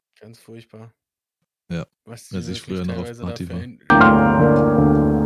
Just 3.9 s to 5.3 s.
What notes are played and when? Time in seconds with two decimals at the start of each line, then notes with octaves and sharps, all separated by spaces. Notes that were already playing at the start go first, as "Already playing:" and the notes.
Already playing: D2 D3 A#3 D4 G5 A#5 D6 G6
4.00 D2 C6 F6
4.39 D3 A#3 D4
4.78 D2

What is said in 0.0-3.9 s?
Ganz furchtbar. Ja. Was als ich früher noch auf Party war.